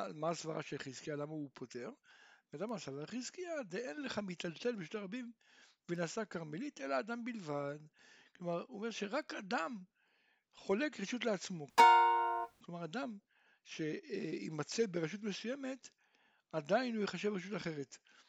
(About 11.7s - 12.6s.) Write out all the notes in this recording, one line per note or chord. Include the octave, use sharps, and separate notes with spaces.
F4 A#4 F5 F#5